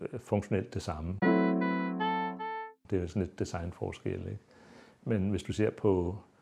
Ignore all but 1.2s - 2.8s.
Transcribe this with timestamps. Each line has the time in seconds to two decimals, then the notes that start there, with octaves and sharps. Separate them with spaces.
1.22 F#3 A3 C4 E4 B4
1.61 B4
2.00 A4
2.39 A4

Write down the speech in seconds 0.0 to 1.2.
øh, funktionelt det samme.